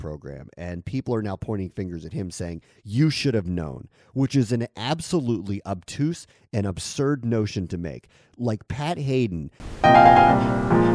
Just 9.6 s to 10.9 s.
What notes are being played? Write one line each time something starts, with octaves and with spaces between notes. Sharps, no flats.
C2 A#2 F3 D#5 G5
F5 G#5
F5 G#5
F5 G#5
C2 A#2 G3
A#2 F3 G#3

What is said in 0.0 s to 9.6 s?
program. And people are now pointing fingers at him saying, You should have known, which is an absolutely obtuse and absurd notion to make. Like Pat Haden